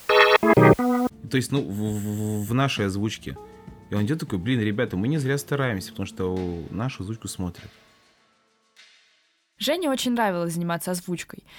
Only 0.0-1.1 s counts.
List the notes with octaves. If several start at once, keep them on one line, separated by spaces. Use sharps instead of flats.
G#4 B4 D#5 A5 C#6 E6
A3 E4 G#4
B2 D#3 F#3 D#4 G4 G#4
B3